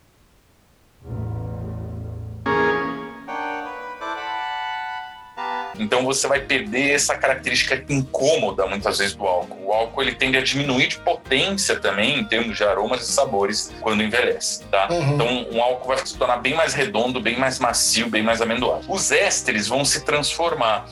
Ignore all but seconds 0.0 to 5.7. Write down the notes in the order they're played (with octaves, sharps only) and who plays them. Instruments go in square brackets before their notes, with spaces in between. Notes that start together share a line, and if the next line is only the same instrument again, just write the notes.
[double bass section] A1 E2
[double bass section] E3 [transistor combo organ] A#3 C#4 G#4
[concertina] A#3 D4 D#4 C#5 F#5 G5
B4
E4 A4 C5 D5 D6 F#6
F#5 A5 B5
B3 G4 B4 F5 A5 A#5